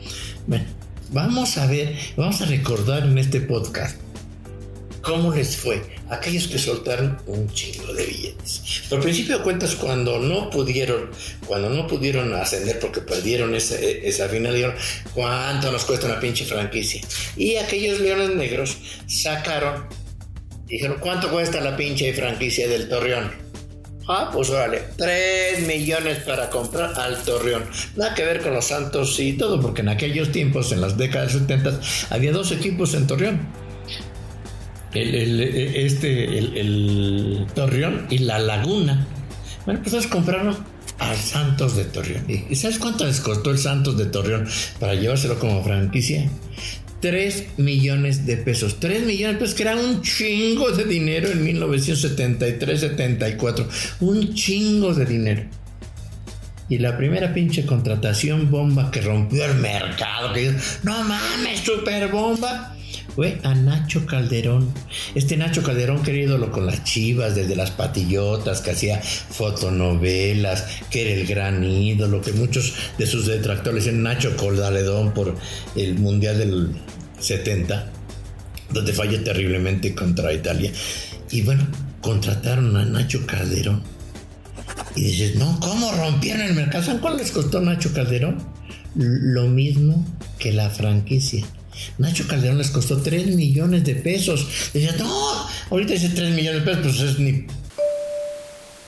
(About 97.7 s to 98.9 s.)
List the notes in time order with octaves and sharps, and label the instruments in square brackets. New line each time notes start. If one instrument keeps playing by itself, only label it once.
[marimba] D5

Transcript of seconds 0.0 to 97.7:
Bueno, vamos a ver, vamos a recordar en este podcast cómo les fue a aquellos que soltaron un chingo de billetes. Al principio de cuentas, cuando no pudieron, cuando no pudieron ascender porque perdieron esa, esa final, dijeron, ¿cuánto nos cuesta una pinche franquicia? Y aquellos leones negros sacaron, dijeron, ¿cuánto cuesta la pinche franquicia del Torreón? Ah, pues vale, 3 millones para comprar al Torreón. Nada que ver con los Santos y todo, porque en aquellos tiempos, en las décadas 70, había dos equipos en Torreón. El, este, el, Torreón y la Laguna. Bueno, pues ellos compraron al Santos de Torreón. ¿Y sabes cuánto les costó el Santos de Torreón para llevárselo como franquicia? 3 millones de pesos. 3 millones de pesos, que era un chingo de dinero en 1973-74. Un chingo de dinero. Y la primera pinche contratación bomba que rompió el mercado, que no mames, super bomba, fue a Nacho Calderón. Este Nacho Calderón, querido lo con las chivas, desde las patillotas, que hacía fotonovelas, que era el gran ídolo, que muchos de sus detractores dicen Nacho Calderón por el Mundial del 70, donde falla terriblemente contra Italia. Y bueno, contrataron a Nacho Calderón. Y dices, no, ¿cómo rompieron el mercado? ¿Saben cuál les costó Nacho Calderón? Lo mismo que la franquicia. Nacho Calderón les costó 3 millones de pesos. Decía, no, ahorita dice 3 millones de pesos, pues es ni